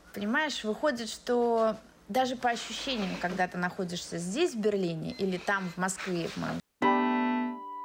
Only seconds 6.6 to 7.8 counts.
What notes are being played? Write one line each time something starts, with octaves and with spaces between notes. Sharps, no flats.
A3 B3 D4 G4 B5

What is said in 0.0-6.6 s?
понимаешь, выходит, что даже по ощущениям, когда ты находишься здесь, в Берлине, или там, в Москве, в моем